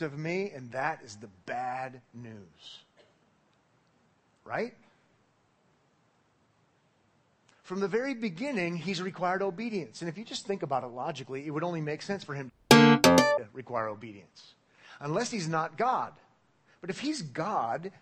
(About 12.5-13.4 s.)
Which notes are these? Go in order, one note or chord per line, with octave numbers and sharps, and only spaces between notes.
D3 A#3
F2
D5